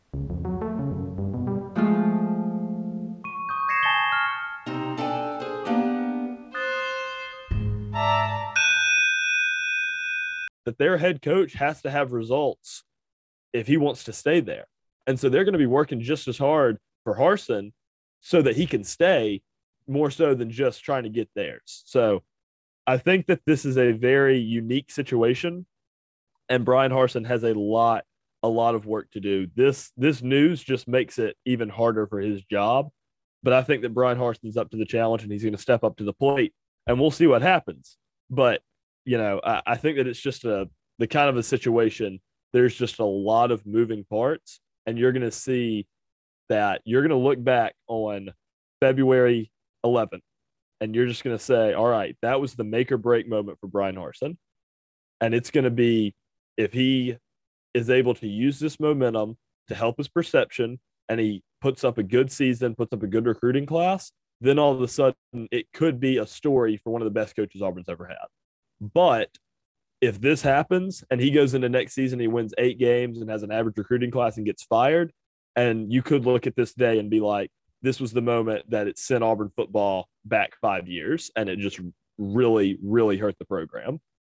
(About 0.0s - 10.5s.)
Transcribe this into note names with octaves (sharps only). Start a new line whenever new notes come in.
C#2
F2
F#3
A3
C#3
F#2
G2
B2
G3
F3 G#3 A3 F4
C#6 D#7
C#6 D#6 G6
G6 G#6 A#6 C7 C#7 E7
G#5 A5 G#6 A6 E7 G7
F6
C3 C4 D#4
D4 A4 E5 F5 G5 G#5
G#4 C5
A#3 B3 D4 G4
C5 D#6 F#6 A6
G#2
D5 E5 A5 A#5
F#6 G6 D#7 E7